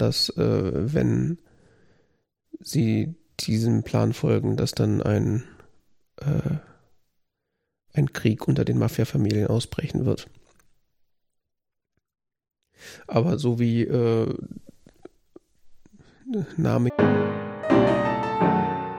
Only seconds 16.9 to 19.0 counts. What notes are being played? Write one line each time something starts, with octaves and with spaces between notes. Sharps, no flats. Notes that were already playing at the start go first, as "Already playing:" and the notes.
Already playing: D4 D5
G#2 D#3 G#3 B3
D#5
C2 A#2 G3 C4 D4 E4 D5
D#4 D#5
A4 A5
A4 A5
F#2 D#3 F#3 A3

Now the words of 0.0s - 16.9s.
dass äh, wenn sie diesem Plan folgen, dass dann ein, äh, ein Krieg unter den Mafia-Familien ausbrechen wird. Aber so wie äh, Name